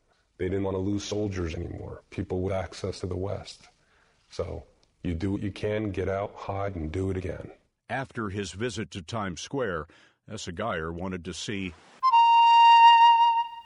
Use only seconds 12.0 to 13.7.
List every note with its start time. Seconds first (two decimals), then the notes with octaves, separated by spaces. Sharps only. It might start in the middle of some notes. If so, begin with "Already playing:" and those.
12.03 C6
12.12 A#5